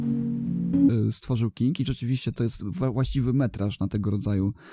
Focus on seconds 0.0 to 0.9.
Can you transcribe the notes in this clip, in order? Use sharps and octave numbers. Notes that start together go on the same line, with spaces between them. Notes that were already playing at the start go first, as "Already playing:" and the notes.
Already playing: C#3 A#3
F3
F3
C#4